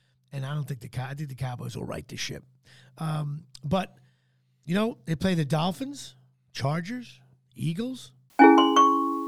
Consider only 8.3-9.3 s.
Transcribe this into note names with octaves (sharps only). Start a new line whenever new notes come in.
C#4 E4 G#4 G#5
C6
C#6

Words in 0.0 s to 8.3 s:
And I don't think the I think the Cowboys will right the ship. Um, but you know they play the Dolphins, Chargers, Eagles,